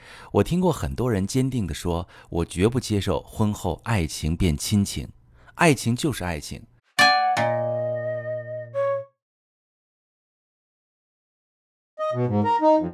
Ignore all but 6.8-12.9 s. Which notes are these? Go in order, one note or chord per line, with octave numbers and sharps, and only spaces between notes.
D5 F#5 G#5
A#2 D#5
C#5
D#5
B2
G#2
A#4
D#4
F2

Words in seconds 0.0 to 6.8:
我听过很多人坚定地说：“我绝不接受婚后爱情变亲情，爱情就是爱情，